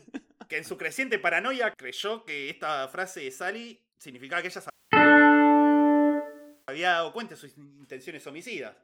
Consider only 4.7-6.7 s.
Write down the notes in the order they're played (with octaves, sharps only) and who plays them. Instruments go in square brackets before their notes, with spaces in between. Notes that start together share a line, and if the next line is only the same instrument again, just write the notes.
[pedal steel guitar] D4 A4